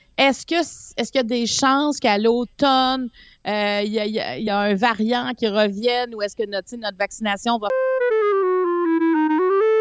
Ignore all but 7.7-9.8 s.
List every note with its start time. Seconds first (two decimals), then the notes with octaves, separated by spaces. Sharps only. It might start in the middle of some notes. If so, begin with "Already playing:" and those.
Already playing: C5
8.00 B4
8.11 A4
8.22 G#4
8.33 G4
8.43 F#4
8.65 F4
8.86 E4
9.00 E4
9.15 D#4
9.29 D#4
9.39 F#4
9.50 G4
9.61 A4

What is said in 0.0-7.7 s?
est-ce que est-ce qu'il y a des chances qu'à l'automne, euh, il y, a, un variant qui revienne ou est-ce que notre, notre vaccination va